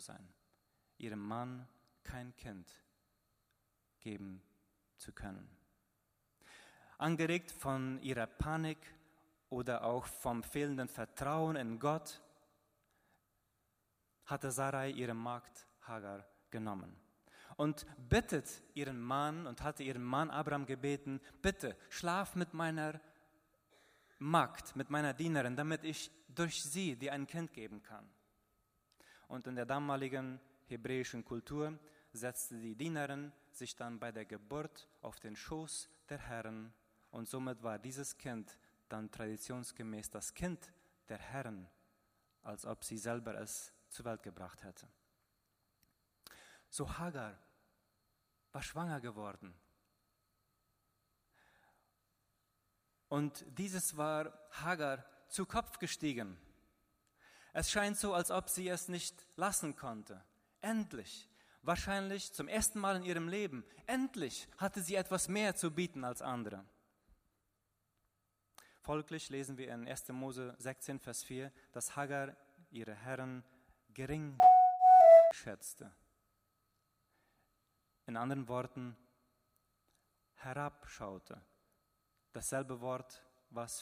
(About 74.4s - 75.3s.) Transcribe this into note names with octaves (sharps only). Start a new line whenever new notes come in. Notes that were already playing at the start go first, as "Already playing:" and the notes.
Already playing: F#5
F#5
E5